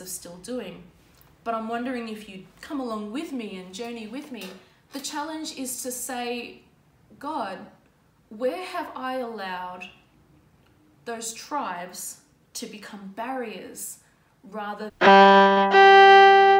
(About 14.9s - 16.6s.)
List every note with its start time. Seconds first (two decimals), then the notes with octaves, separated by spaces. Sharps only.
15.02 G3
15.72 G4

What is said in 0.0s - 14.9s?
of still doing. But I'm wondering if you'd come along with me and journey with me. The challenge is to say, God, where have I allowed those tribes to become barriers rather